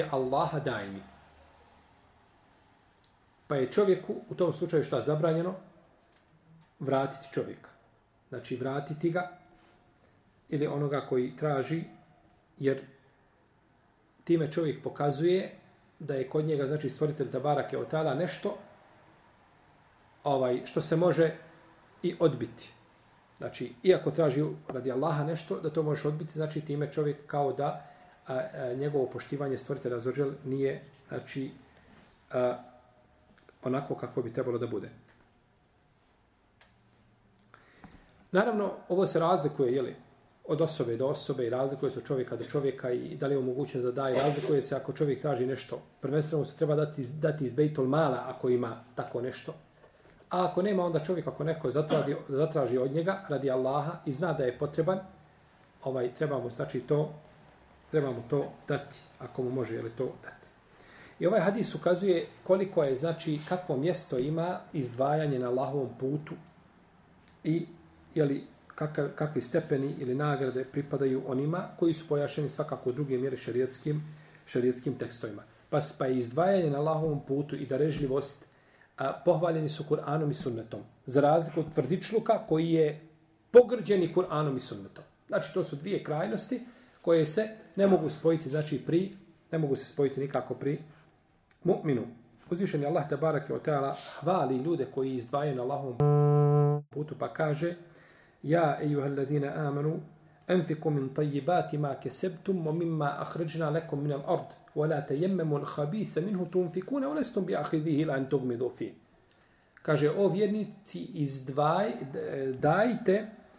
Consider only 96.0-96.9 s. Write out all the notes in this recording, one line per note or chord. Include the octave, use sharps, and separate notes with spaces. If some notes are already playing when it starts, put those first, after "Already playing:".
Already playing: D3